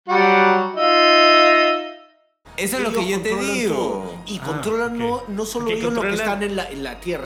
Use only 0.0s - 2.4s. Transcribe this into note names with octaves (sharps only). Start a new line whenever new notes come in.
F#3 G3 F#4
D#4 F4 E5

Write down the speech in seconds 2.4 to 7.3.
Eso es lo que yo te controlan digo. todo. Y Ah, controlan no, ok. no solo Que ellos lo que controlan- están en la, en la Tierra.